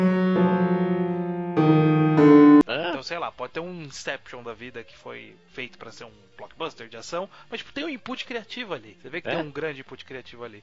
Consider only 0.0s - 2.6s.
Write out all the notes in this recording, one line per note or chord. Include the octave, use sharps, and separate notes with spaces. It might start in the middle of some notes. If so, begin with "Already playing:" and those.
Already playing: F#3
F3
D#3
D3